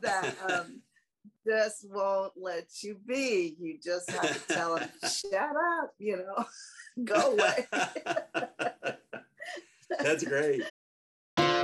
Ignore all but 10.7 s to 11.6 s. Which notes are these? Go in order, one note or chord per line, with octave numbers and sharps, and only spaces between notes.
D3 F4 C5